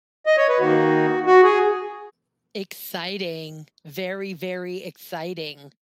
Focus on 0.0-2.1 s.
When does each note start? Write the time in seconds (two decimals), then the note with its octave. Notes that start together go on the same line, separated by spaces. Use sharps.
0.26 D#5
0.37 C#5
0.49 B4
0.59 D#3 A#3 D#4 F#4
1.26 F#4
1.43 G#4